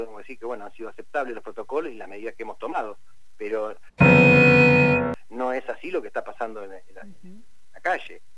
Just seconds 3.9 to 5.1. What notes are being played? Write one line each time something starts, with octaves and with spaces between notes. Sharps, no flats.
F#1 F2 D3 F#3 G3 B3 D#7